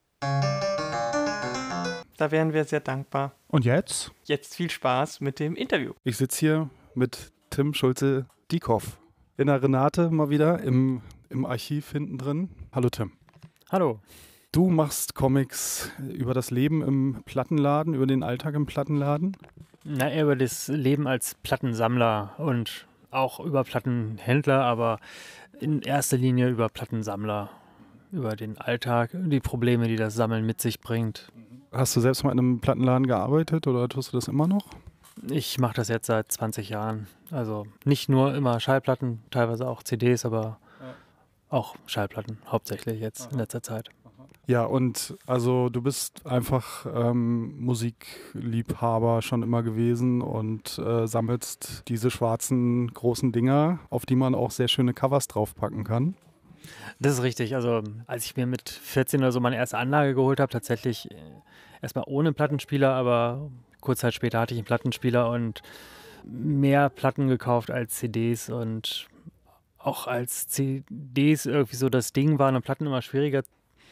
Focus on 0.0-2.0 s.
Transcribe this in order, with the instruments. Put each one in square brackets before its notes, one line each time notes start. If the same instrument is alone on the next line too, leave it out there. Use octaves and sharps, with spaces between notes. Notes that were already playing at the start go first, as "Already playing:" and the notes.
[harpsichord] C#3
G3
G3
D#3
A#2
D4
G#3
B2
C4
F2
B4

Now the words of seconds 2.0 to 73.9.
Da wären wir sehr dankbar. Und jetzt? Jetzt viel Spaß mit dem Interview. Ich sitze hier mit Tim Schulze-Diekoff. In der Renate mal wieder im, im Archiv hinten drin. Hallo Tim. Hallo. Du machst Comics über das Leben im Plattenladen, über den Alltag im Plattenladen. Na, eher über das Leben als Plattensammler und auch über Plattenhändler, aber in erster Linie über Plattensammler, über den Alltag, die Probleme, die das Sammeln mit sich bringt. Hast du selbst mal in einem Plattenladen gearbeitet oder tust du das immer noch? Ich mache das jetzt seit 20 Jahren. Also nicht nur immer Schallplatten, teilweise auch CDs, aber auch Schallplatten, hauptsächlich jetzt in letzter Zeit. Ja, und also du bist einfach ähm, Musikliebhaber schon immer gewesen und äh, sammelst diese schwarzen großen Dinger, auf die man auch sehr schöne Covers draufpacken kann. Das ist richtig. Also als ich mir mit 14 oder so meine erste Anlage geholt habe, tatsächlich äh, erstmal ohne Plattenspieler, aber kurz Zeit später hatte ich einen Plattenspieler und mehr Platten gekauft als CDs und auch als CDs irgendwie so das Ding waren und Platten immer schwieriger